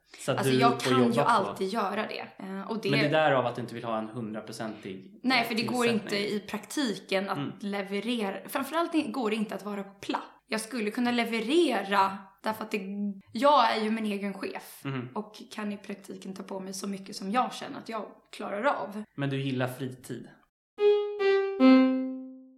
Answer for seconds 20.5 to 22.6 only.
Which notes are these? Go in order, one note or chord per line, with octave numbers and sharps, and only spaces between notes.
G#4
G4
C4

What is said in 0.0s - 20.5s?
Så att Alltså du jag kan ju på. alltid göra det. Eh, Och det, Men det där av att du inte vill ha en 100%ig Nej, för det går tillsättning. inte i praktiken att Mm. leverera. Framförallt går det inte att vara på plats. Jag skulle kunna leverera därför att det, jag är ju min egen chef Mhm. och kan i praktiken ta på mig så mycket som jag känner att jag klarar av. Men du gillar fritid